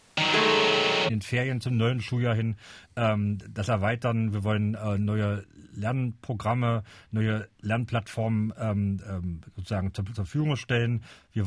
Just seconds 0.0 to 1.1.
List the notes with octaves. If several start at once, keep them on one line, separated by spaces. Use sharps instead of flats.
D#3 F#3
G#3 A3 G#4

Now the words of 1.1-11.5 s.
den Ferien zum neuen Schuljahr hin ähm, das erweitern. Wir wollen äh, neue Lernprogramme, neue Lernplattformen ähm, ähm, sozusagen zur, zur Verfügung stellen. Wir